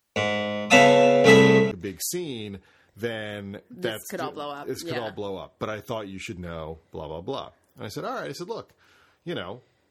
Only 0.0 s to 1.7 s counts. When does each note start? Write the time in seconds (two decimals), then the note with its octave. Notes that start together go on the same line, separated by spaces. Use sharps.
0.16 G#2
0.70 C#3 B3 E5 F5 A5 D#6
1.24 C2 A3 G#4 E5 B5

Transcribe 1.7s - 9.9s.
a big scene, then that's could all blow up. This could Yeah. all blow up. But I thought you should know. Blah blah blah. And I said, all right. I said, look, you know,